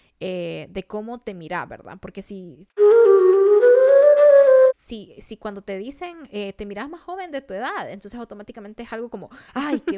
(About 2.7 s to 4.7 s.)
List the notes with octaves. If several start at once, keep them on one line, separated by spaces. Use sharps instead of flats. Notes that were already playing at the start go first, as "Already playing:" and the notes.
G#4
A#4
G4
F#4
G4
G#4
B4
C5
C#5
D5
D5
C#5
C#5
C5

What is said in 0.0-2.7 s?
Eh, de cómo te miras, ¿verdad? Porque si,